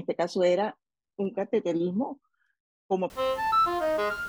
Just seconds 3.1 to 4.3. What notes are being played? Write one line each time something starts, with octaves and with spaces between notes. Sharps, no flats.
C4
A5
E6
F4
D#4
G#3
F6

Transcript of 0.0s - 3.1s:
este caso era un cateterismo como